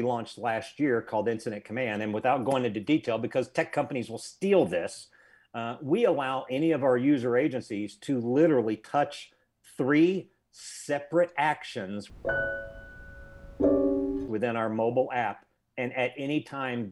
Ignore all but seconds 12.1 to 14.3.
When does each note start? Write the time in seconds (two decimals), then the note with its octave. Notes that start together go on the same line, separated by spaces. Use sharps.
12.25 C#5 E5 F#6
13.60 C#4 D4 G4 C#5 D5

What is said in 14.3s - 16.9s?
within our mobile app and at any time